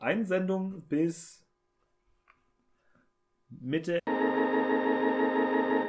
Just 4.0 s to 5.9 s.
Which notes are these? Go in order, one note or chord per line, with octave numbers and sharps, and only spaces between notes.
A#3 C4 D#4 G#4 A4 A#5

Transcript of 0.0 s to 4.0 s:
Einsendung bis Mitte.